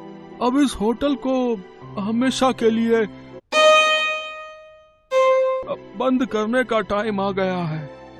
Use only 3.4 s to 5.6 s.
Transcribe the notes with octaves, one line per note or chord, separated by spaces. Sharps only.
D#5
C5